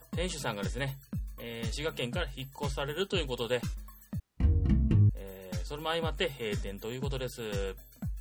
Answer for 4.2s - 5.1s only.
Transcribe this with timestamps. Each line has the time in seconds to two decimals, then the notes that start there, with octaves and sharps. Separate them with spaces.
4.40 F#1 D#2
4.65 C2 A3
4.91 G#2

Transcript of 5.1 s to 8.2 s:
それも相まって閉店ということです。